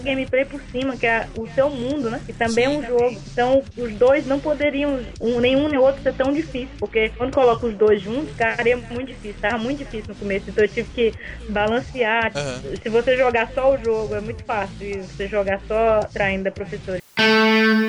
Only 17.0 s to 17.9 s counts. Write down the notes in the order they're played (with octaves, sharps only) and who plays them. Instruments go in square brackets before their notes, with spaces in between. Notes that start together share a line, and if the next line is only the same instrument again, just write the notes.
[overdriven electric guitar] A3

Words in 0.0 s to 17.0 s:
gameplay por cima, que é o seu mundo, né? Que também é um jogo. Então os dois não poderiam, um, nenhum nem outro ser tão difícil, porque quando coloca os dois juntos, ficaria muito difícil, tava muito difícil no começo. Então eu tive que balancear. Aham. Se você jogar só o jogo é muito fácil você jogar só traindo da professora,